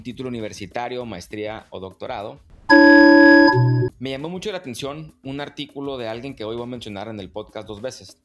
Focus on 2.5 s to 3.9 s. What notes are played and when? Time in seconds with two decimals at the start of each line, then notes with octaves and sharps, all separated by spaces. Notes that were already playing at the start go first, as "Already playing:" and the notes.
2.70 D4 E4 C#5 G#6
3.54 B2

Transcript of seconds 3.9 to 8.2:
Me llamó mucho la atención un artículo de alguien que hoy voy a mencionar en el podcast dos veces.